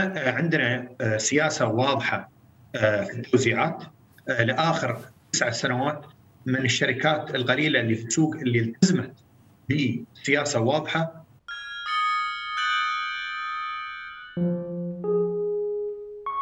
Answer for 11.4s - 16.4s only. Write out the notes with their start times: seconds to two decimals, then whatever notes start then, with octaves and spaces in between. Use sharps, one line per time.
11.48 F6 G#6
11.86 D#6 A6 C#7 G7
12.57 E6 F#6 G6 A6 D7 F#7
14.37 F3
15.04 G#4
16.26 C#6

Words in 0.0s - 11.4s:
عندنا سياسة واضحة في التوزيعات لآخر تسع سنوات من الشركات القليلة اللي في السوق اللي التزمت بسياسة واضحة